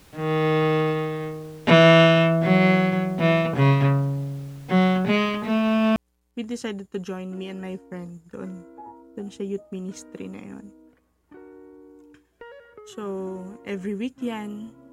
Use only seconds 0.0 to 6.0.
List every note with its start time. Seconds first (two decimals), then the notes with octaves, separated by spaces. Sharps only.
0.17 D#3
1.67 E3
2.43 F#3
3.19 E3
3.56 C#3
4.70 F#3
5.07 G#3
5.45 A3